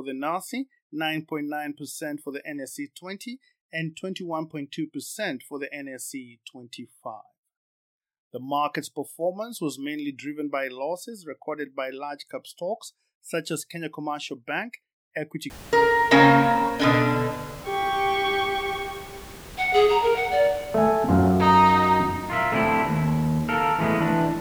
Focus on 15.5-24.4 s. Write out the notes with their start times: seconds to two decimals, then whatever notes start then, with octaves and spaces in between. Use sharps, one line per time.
15.73 A#4
16.11 C#3 A#3 C4 C#4 A#4
16.79 B2 D3 D4
17.66 G4 C#6
19.58 F#5
19.73 G#4
19.90 A#5
20.03 A#4
20.16 F#5
20.31 D5
20.74 A3 G#5
21.08 F#2 F4
21.40 D#4
22.30 F4 A#4 E5
22.52 A3 C4 D4 E4
22.85 D#2
23.49 A4 A#4 F5
23.78 E3 G#3 A3 B3
23.98 E3 D4